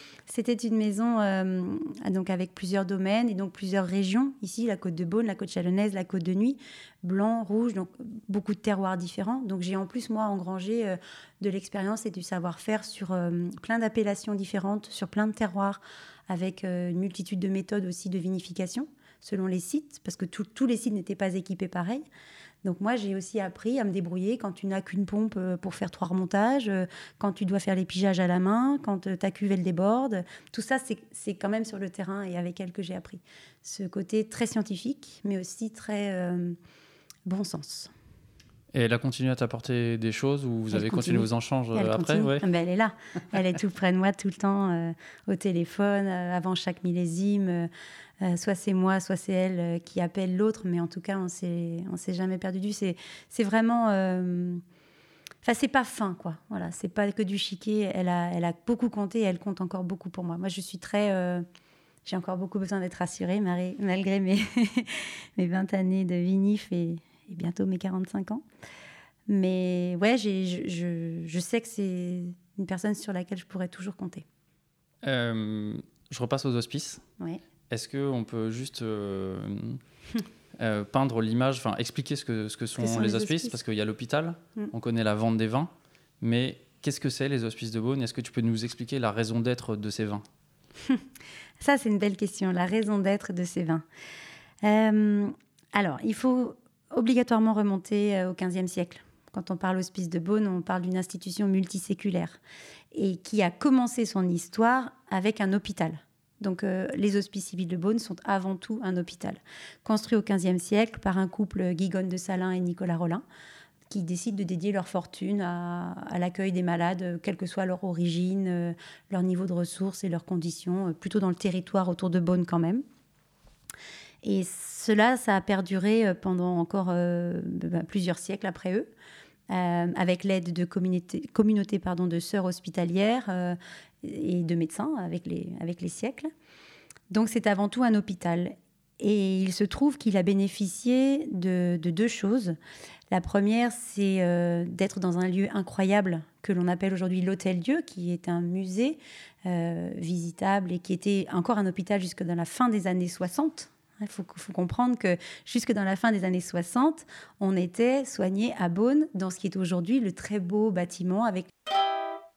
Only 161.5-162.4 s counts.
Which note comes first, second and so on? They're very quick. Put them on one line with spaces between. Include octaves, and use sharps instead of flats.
D#5 G4 E4